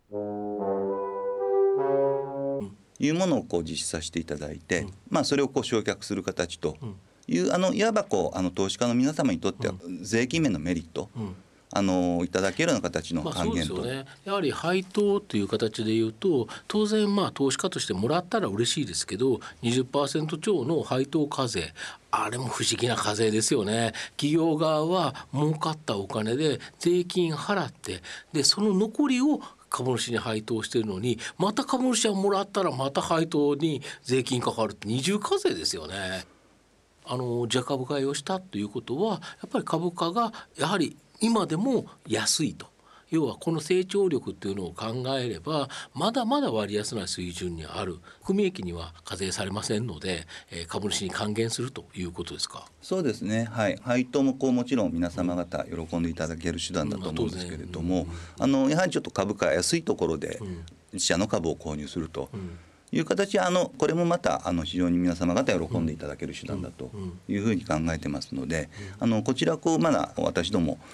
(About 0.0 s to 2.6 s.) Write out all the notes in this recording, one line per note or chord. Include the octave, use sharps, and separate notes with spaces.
G#2
G2
B4
G4
C#3
C#3